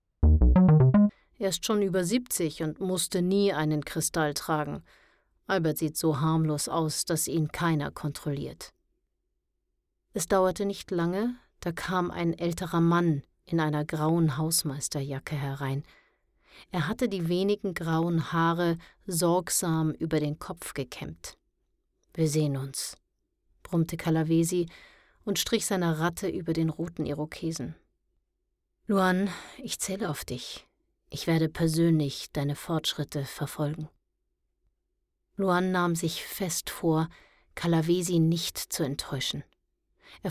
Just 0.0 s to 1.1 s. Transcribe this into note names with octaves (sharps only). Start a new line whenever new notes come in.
D#2
B1
F#3
D#3
C3
G#3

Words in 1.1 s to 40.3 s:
Er ist schon über 70 und musste nie einen Kristall tragen. Albert sieht so harmlos aus, dass ihn keiner kontrolliert. Es dauerte nicht lange, da kam ein älterer Mann in einer grauen Hausmeisterjacke herein. Er hatte die wenigen grauen Haare sorgsam über den Kopf gekämmt. Wir sehen uns, brummte Calavesi und strich seiner Ratte über den roten Irokesen. Luan, ich zähle auf dich. Ich werde persönlich deine Fortschritte verfolgen. Luan nahm sich fest vor, Calavesi nicht zu enttäuschen. Er